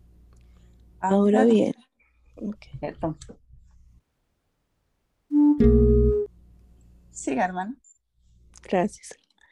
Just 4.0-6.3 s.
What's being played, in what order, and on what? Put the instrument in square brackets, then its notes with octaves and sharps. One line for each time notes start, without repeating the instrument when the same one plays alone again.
[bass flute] D4
[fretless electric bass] B1 A3 A#3 [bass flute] G#4